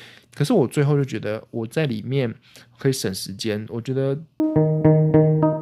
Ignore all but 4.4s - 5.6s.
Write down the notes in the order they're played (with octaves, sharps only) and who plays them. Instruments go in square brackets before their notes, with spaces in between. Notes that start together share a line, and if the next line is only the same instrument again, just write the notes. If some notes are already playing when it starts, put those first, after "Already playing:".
Already playing: [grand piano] D#4
[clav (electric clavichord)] D#3
D#3
D#3
D#4